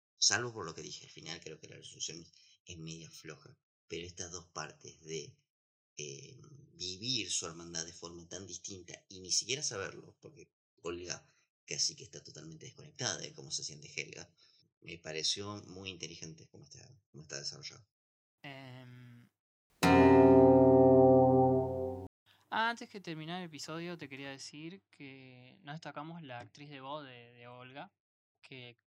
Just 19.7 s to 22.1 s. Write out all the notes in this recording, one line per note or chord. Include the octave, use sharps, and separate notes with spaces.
F#2 C3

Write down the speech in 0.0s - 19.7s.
Salvo por lo que dije al final, creo que la resolución es media floja. Pero estas dos partes de eh, vivir su hermandad de forma tan distinta y ni siquiera saberlo, porque Olga casi que está totalmente desconectada de cómo se siente Helga, me pareció muy inteligente cómo está, cómo está desarrollado. Em,